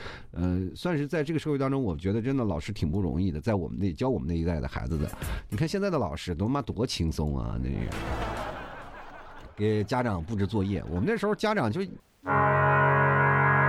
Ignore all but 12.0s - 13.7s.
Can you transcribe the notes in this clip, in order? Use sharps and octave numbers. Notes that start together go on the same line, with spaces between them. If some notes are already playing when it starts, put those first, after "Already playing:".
F#2 C#3 G#3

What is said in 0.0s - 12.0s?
呃，算是在这个社会当中，我觉得真的老师挺不容易的，在我们那教我们那一代的孩子的。你看现在的老师都妈多轻松啊！那个给家长布置作业，我们那时候家长就